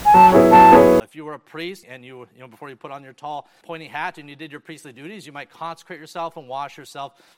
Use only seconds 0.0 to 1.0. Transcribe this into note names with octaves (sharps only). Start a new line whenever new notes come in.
G#5
F#3 A5
B3 E4 G#4 C#5
F#3 A5
B3 E4 G#4 C#5